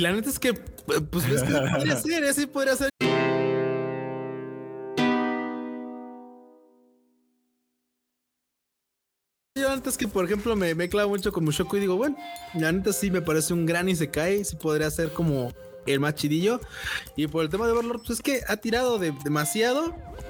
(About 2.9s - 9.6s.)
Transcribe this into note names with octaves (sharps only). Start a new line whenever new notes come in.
C3 E3 G#3 C4
B3 D#4 G4 B4